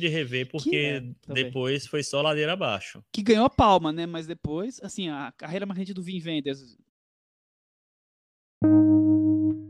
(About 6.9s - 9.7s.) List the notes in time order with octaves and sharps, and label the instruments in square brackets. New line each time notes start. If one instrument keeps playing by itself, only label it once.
[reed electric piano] G#2 D#4